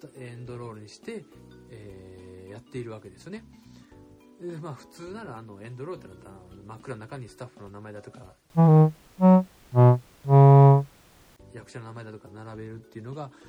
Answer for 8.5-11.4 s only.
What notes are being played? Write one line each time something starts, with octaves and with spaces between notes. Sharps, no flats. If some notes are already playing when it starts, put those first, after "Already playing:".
E3
D#3
F#3
B2
C#3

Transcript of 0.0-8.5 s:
エンドロールにして、えやっているわけですよね。でまあ、普通ならあのエンドロールってなったら真っ暗の中にスタッフの名前だとか